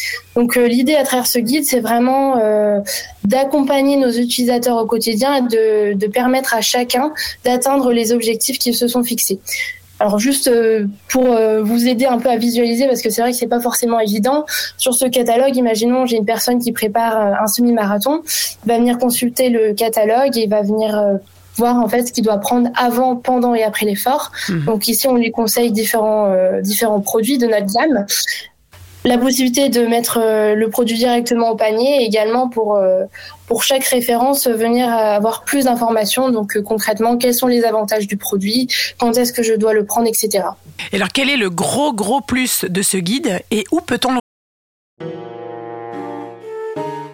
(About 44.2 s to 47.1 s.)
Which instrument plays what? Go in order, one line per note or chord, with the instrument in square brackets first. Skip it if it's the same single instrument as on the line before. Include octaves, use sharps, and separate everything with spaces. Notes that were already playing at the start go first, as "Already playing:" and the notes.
[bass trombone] A#2 [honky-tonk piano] E3 F#3
[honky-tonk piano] F#3 [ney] D4
[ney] A4
[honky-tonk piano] D3 D#4 G#4 [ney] A#5